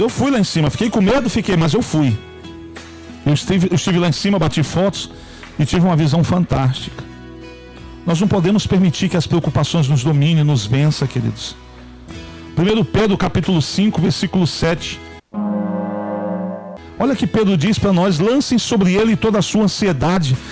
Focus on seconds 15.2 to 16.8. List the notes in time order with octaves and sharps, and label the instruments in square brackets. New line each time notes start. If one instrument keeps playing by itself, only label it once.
[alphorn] G#2 [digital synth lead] F#3 [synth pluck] G#3 [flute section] C5 D5 E5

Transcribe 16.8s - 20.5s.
Olha que Pedro diz para nós: lancem sobre ele toda a sua ansiedade,